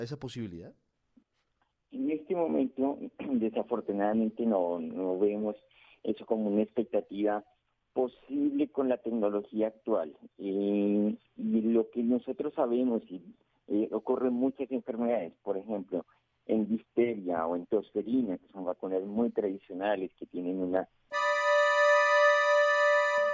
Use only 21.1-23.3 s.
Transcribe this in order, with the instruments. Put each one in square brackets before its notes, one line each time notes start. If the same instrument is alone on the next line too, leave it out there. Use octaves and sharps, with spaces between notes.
[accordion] D5 B5 D#6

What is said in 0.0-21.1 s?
esa posibilidad. En este momento, desafortunadamente, no, vemos eso como una expectativa posible con la tecnología actual. Eh, y lo que nosotros sabemos, y eh, ocurren muchas enfermedades, por ejemplo, en difteria o en tosferina, que son vacunas muy tradicionales que tienen una